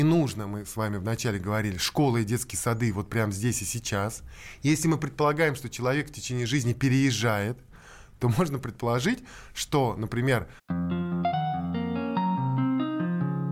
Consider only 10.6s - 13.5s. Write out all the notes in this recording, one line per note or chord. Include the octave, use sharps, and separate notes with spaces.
F2
F3
F2
F5
D#3 F#5
F2
A#3
C#4
F#3 A#5
C3
C4
D#4
F3
C#3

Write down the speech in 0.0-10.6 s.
нужно, мы с вами вначале говорили, школы и детские сады вот прямо здесь и сейчас. Если мы предполагаем, что человек в течение жизни переезжает, то можно предположить, что, например,